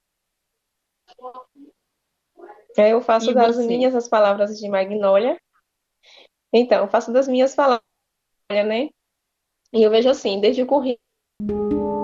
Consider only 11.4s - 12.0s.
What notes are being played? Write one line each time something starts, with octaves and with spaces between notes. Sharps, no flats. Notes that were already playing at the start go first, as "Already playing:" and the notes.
Already playing: G#3
G#4
D4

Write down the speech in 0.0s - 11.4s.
É, eu faço e das você? minhas as palavras de Magnólia. Então, eu faço das minhas palavras, né? E eu vejo assim, desde o currículo